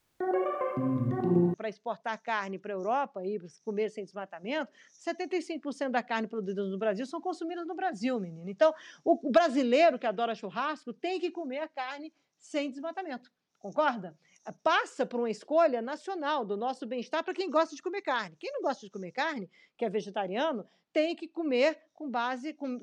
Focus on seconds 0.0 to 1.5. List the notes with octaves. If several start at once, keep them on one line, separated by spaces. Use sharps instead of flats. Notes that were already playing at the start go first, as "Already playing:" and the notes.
F#4
C#5
D5
C5
C3
A#2
F#4
F3
F3